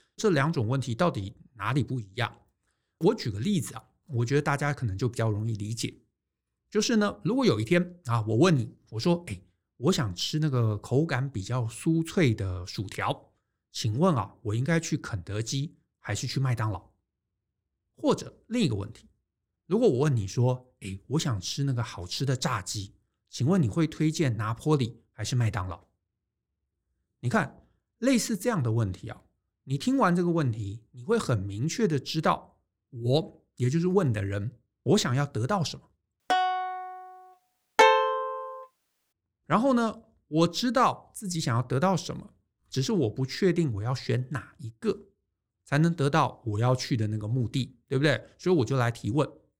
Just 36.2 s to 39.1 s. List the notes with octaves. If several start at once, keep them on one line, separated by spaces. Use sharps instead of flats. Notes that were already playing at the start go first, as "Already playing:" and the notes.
F#4
A4 C5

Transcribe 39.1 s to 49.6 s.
然后呢，我知道自己想要得到什么，只是我不确定我要选哪一个才能得到我要去的那个目的，对不对？所以我就来提问。